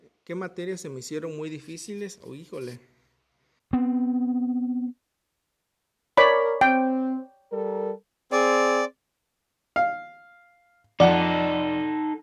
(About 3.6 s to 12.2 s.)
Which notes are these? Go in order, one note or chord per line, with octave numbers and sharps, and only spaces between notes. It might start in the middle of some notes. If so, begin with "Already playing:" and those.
B3 C4
A#4 C#5 D5 B5
C4 G5
G3 A4 A#4
C4 G#4 D5
F5
F2 D#4 A4 D5 F#5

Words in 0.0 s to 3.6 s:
¿Qué materias se me hicieron muy difíciles? Oh, híjole.